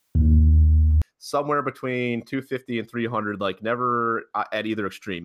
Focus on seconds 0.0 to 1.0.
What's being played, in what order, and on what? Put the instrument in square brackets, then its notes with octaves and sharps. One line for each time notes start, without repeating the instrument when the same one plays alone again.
[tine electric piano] D#2